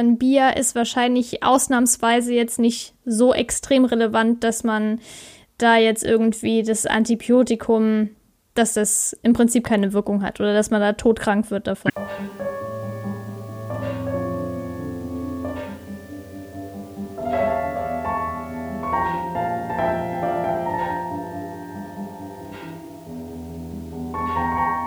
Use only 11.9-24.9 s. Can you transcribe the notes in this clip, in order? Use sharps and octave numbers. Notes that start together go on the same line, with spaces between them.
G3 D5
G3
G3 C#5
A2
G3
G3
G3
A2
F2 D5
C#5
F2
C#5
F3
D3
F2
D3
F2
D3
G2 D5
G3
G3
G2
G2
G2
G3
G3
E2 E5
F5
C#5 E5
G3
F5 A5
D3
D5 F5
E2
G3 A5 C#6
E2
E2
G3
C#6
F3 G5 A#5
F3
A#2 F5 A5
F3
A5
F3 E5 G5
A#2
G5
F3 D5 F5
F3 E5 G5
G2 A#5
A5
G5 A#5
G2
G2
G2
G2
G3
G3
G2
E3
E3
E3
E2
E2
E2
G3
E2
E2 A5 C#6
E2 G5 A#5
C#6
E2 G5 A#5